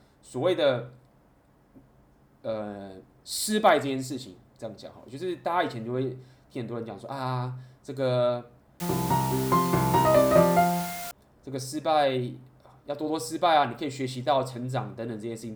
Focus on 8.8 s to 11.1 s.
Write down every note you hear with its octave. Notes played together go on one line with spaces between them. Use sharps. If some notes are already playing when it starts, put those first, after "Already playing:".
Already playing: F3
C2
C2 A#5
C3
F3 C6
C2
C2 A#5
D#5
C3 D5
D#5
F3 D5
F5